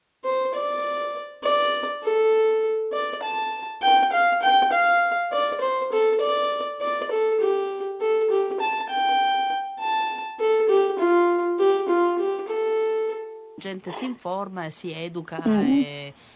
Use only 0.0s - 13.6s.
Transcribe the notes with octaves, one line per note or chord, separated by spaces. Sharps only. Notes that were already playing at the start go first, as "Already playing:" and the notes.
C5
D5
D5
A4
D5
A5
G5
F5
G5
F5
D5
C5
A4
D5
D5
A4
G4
A4
G4
A5
G5
A5
A4
G4
F4
G4
F4
G4
A4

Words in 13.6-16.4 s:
gente si informa e si educa mm-hmm. e